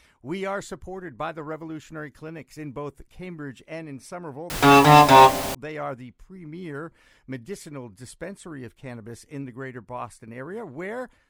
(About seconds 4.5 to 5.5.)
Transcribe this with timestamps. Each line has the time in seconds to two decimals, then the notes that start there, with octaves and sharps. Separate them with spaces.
4.62 C#3
4.84 D3
5.09 C3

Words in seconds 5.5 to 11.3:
They are the premier medicinal dispensary of cannabis in the greater Boston area, where